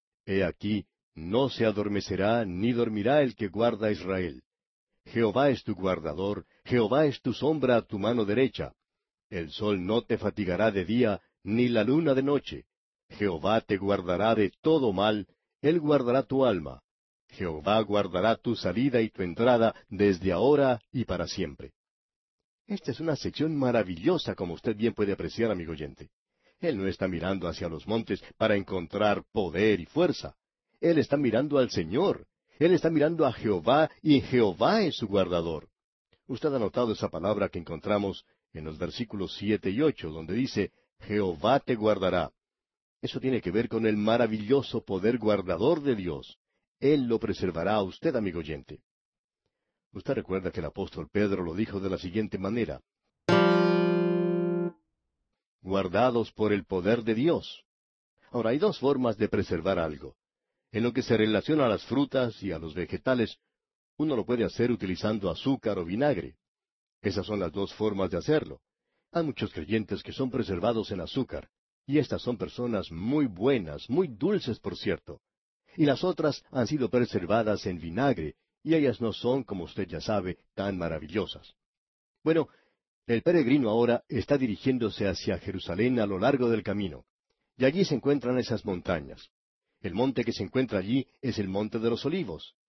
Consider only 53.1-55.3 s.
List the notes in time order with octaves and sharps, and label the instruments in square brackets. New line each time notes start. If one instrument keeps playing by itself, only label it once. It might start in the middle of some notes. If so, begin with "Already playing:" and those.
[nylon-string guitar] F3 G3